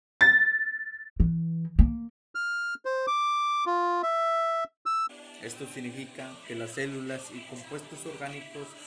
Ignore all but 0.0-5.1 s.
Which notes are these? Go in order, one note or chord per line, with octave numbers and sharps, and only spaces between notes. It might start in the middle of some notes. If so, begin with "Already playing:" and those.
A6
E3
A#3
F6
C5
D6
F4
E5
E6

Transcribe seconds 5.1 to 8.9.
Esto significa que las células y compuestos orgánicos